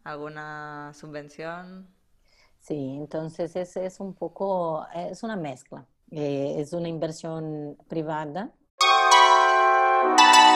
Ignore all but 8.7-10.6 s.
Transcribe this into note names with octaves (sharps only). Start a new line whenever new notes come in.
F#4 A4 C5 E5 G5 C#6 D#6
B5 C#6
B3 D#4 F#4
A5 B5
A5 B5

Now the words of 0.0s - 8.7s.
¿Alguna subvención? Sí, entonces es, es un poco, es una mezcla. Eh, es una inversión privada